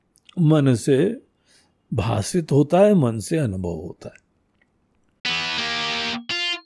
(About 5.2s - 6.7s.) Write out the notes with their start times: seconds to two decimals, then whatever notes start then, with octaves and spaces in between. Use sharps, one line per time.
5.26 E3 B3
5.58 A#3 G4
6.31 F4